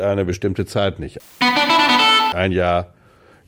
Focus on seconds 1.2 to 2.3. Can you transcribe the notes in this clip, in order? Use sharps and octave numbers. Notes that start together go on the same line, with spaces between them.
B3
D4
E4
D4
B3
A4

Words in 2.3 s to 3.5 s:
Ein Jahr